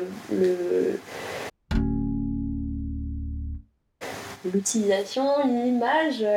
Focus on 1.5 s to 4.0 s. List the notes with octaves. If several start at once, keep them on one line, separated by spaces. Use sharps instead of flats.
D1 C#4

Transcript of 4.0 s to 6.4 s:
l'utilisation, l'image